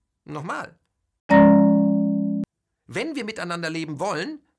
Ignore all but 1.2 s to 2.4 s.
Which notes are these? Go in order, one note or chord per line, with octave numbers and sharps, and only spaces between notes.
F3 G#3 C#4 D5 A#5 A#6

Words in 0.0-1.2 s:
Nochmal.